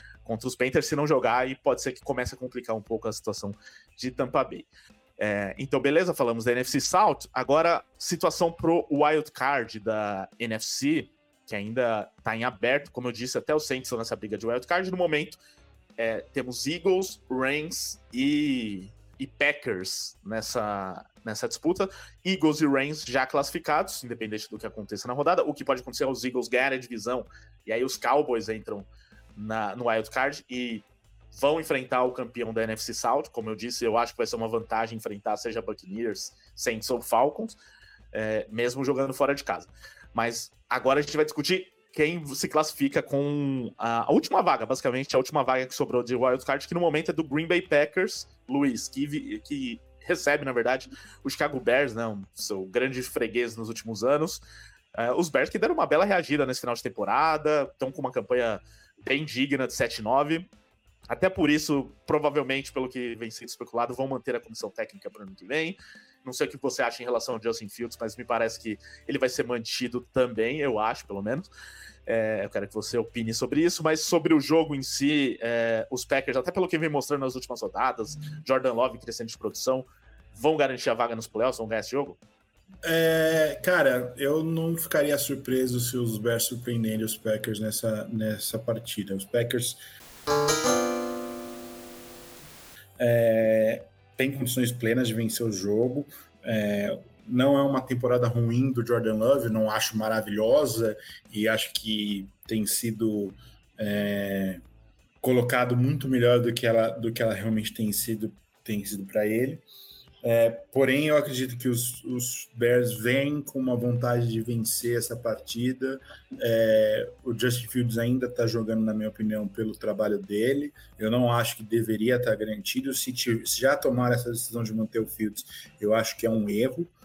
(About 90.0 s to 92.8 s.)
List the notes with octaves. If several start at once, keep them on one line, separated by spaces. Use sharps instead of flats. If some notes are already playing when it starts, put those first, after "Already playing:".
D3 C#4
D#4 E4 A#4 G5 A#5 B5
B3 C4 D4 F4 G5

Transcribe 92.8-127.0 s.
é, têm condições plenas de vencer o jogo. É, não é uma temporada ruim do Jordan Love, não acho maravilhosa e acho que tem sido é, colocado muito melhor do que ela, do que ela realmente tem sido, tem sido para ele. É, porém, eu acredito que os, os, Bears vêm com uma vontade de vencer essa partida. É, o Justin Fields ainda está jogando, na minha opinião, pelo trabalho dele. Eu não acho que deveria estar tá garantido. Se, se já tomaram essa decisão de manter o Fields, eu acho que é um erro.